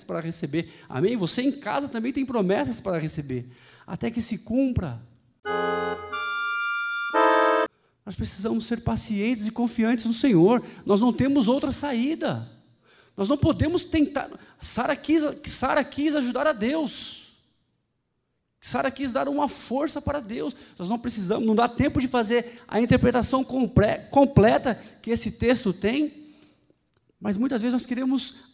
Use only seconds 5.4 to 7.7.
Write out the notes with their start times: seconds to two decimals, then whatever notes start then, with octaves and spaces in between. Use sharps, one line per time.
5.46 F2 G#4 F#6
6.12 D6 F6
7.14 D#4 E4 A4 C5 D#5 A5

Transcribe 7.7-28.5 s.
nós precisamos ser pacientes e confiantes no Senhor, nós não temos outra saída. Nós não podemos tentar. Sara quis, Sara quis ajudar a Deus. Sara quis dar uma força para Deus. Nós não precisamos, não dá tempo de fazer a interpretação completa que esse texto tem, mas muitas vezes nós queremos